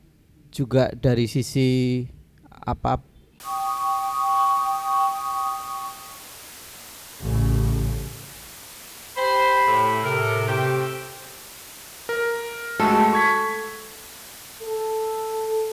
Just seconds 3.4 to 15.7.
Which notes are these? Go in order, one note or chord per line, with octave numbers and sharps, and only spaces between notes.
G5 C#6 D#6
A1 C#3
G4 C5 G5 B5
A2
A2 C3 A4 A#4
A3 C4 G4
A#4
G#3 A3 F#4 A4
C#6 G#6 B6
A4